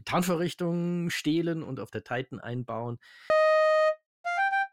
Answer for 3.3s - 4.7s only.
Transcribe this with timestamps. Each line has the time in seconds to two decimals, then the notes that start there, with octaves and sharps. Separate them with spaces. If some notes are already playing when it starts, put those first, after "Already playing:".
Already playing: D#5
4.26 F5
4.37 G5
4.52 G5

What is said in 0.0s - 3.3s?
Tarnvorrichtung stehlen und auf der Titan einbauen.